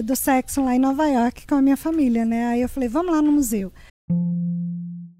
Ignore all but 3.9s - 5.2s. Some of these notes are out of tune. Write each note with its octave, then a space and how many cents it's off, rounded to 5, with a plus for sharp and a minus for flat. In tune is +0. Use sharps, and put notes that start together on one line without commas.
F3 -15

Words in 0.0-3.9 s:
do sexo lá em Nova York com a minha família, né? Aí eu falei, vamos lá no museu.